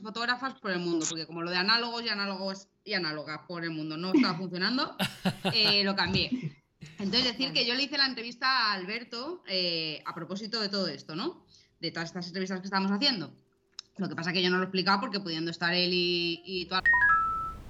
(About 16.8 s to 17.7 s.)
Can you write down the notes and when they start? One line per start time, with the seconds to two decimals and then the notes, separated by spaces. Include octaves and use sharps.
16.86 A#6
16.93 B5
17.01 G#6
17.09 E6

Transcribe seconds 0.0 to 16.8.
fotógrafas por el mundo, porque como lo de análogos y análogos y análogas por el mundo no estaba funcionando, eh, lo cambié. Entonces, decir que yo le hice la entrevista a Alberto eh, a propósito de todo esto, ¿no? De todas estas entrevistas que estamos haciendo. Lo que pasa es que yo no lo he explicado porque pudiendo estar él y, y toda